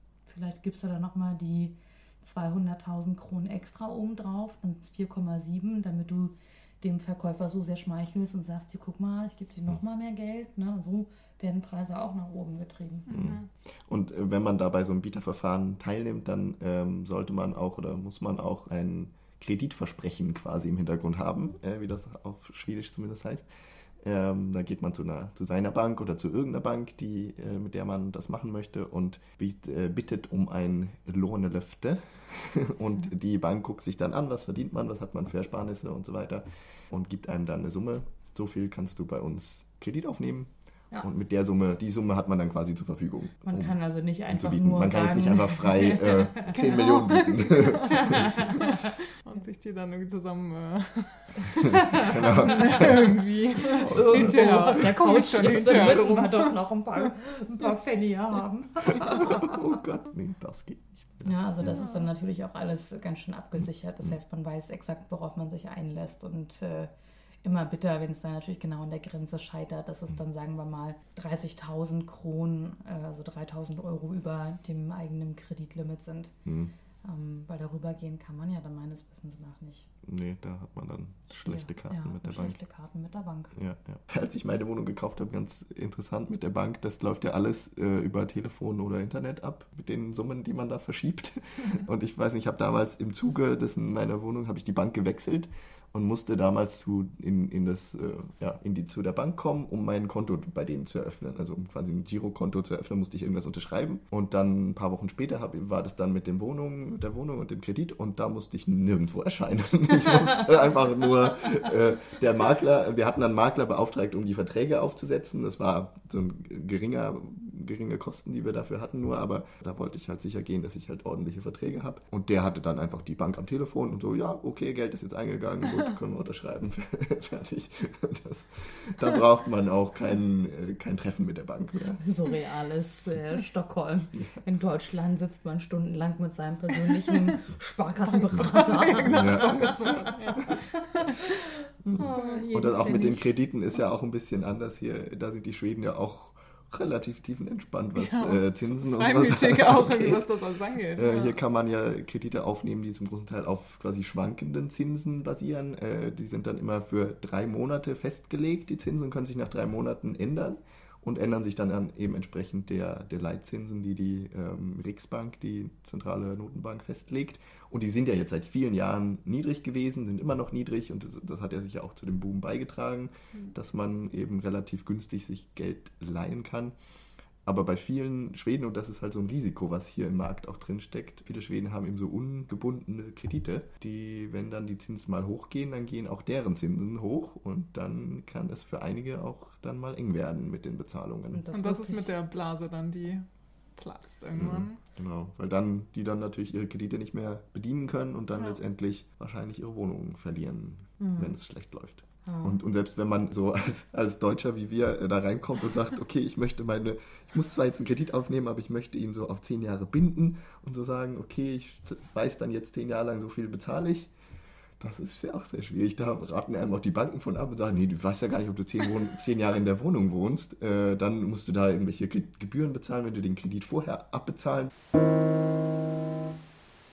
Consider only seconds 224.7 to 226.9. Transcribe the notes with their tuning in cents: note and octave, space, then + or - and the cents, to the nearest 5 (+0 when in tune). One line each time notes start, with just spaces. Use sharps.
D#3 +20 C4 +0 E4 +35